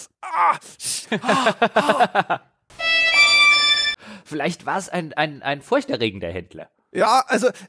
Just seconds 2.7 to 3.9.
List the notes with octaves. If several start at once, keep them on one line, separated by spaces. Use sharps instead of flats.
E5
D6 D7
A6